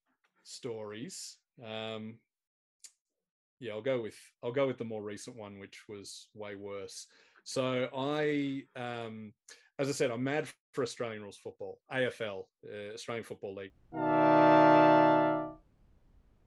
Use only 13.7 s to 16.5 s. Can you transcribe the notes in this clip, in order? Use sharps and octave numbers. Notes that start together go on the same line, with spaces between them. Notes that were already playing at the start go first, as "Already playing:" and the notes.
B2 D#3 D5 E5 F5 A5